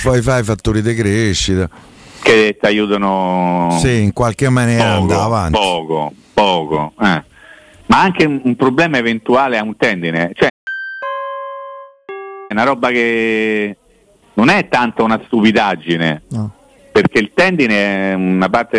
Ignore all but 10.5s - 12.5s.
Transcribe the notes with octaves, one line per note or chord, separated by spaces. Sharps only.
G6
C#5 C6
G4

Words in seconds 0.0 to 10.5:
fai fattori di crescita. Che ti aiutano. Sì, in qualche maniera poco, avanti. Poco, poco. Eh. Ma anche un problema eventuale a un tendine, cioè